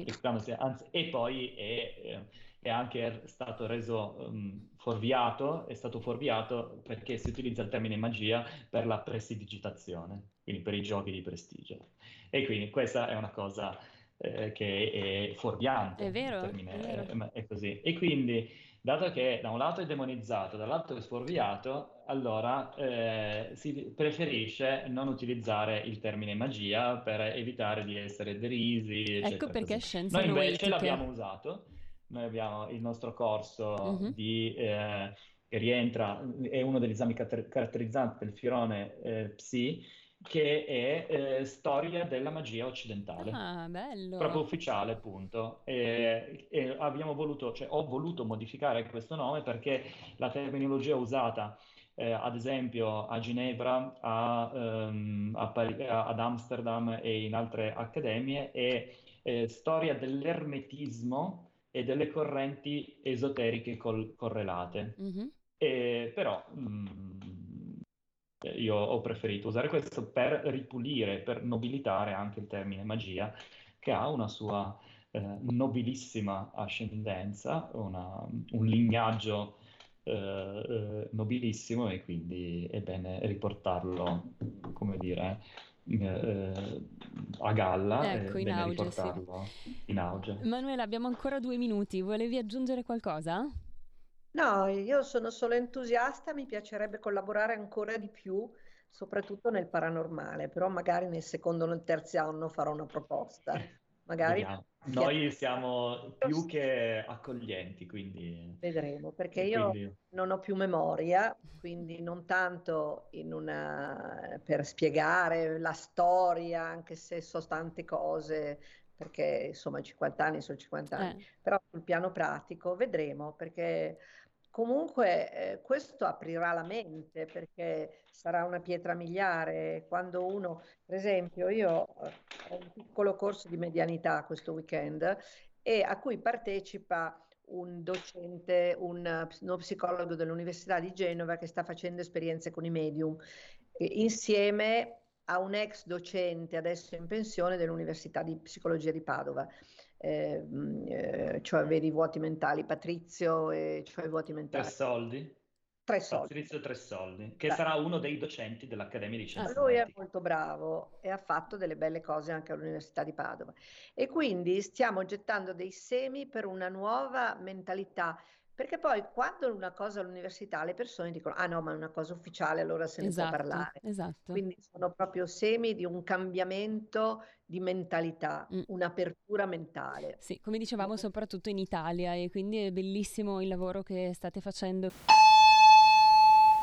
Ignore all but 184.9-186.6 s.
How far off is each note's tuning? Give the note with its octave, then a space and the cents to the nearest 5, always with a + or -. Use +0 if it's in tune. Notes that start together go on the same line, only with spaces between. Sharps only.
A5 -25